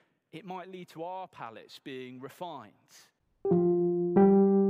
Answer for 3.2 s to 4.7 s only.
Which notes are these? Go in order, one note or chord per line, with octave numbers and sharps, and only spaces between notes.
G4
F3 F4
G3 G4